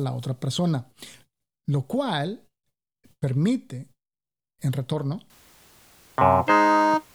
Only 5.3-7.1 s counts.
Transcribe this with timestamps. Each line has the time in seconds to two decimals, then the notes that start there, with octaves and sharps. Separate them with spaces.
6.18 F#2 C3
6.48 G#3 D#4 C5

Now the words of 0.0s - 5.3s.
la otra persona, lo cual permite, en retorno,